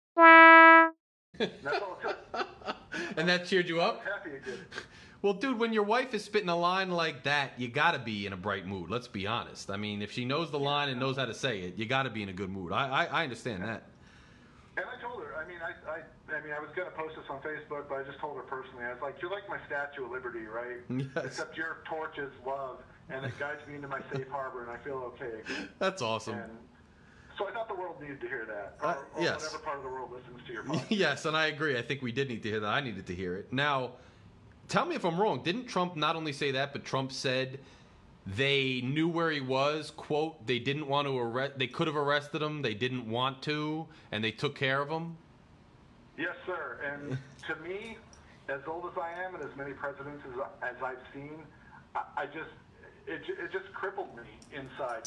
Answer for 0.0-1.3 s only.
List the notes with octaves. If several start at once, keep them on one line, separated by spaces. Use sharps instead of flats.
E4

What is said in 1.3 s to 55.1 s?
And that's all it took. And that cheered you up? happy. Well, dude, when your wife is spitting a line like that, you gotta be in a bright mood. Let's be honest. I mean, if she knows the line and knows how to say it, you gotta be in a good mood. I I, I understand that. And I told her. I mean, I, I, I mean, I was gonna post this on Facebook, but I just told her personally. I was like, "You're like my Statue of Liberty, right? Yes. Except your torch is love, and it guides me into my safe harbor, and I feel okay." That's awesome. And so I thought the world needed to hear that, or, Uh, or yes. whatever part of the world listens to your podcast. yes, and I agree. I think we did need to hear that. I needed to hear it. Now, tell me if I'm wrong. Didn't Trump not only say that, but Trump said they knew where he was. "Quote: They didn't want to arrest. They could have arrested him. They didn't want to, and they took care of him." Yes, sir. And to me, as old as I am, and as many presidents as, as I've seen, I, I just it, it just crippled me inside.